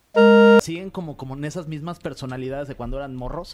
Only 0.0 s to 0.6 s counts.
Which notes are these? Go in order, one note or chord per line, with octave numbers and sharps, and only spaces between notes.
G#3 A#4